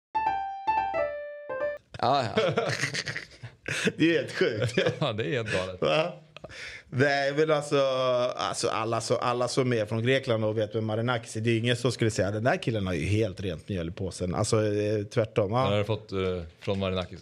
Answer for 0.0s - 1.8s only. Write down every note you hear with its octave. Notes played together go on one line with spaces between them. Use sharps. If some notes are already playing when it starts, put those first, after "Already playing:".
A5
G5
A5
G5
E5
D5
C5
D5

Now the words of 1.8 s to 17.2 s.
Ja, ja. Det är helt sjukt. Ja, det är helt galet. Va? Nej, men alltså, alltså alla, så, alla som är från Grekland och vet vem Marinakis är, det är ingen som skulle säga den där killen har ju helt rent mjöl i påsen. Alltså eh, tvärtom. Han Ja, har fått eh, från Marinakis.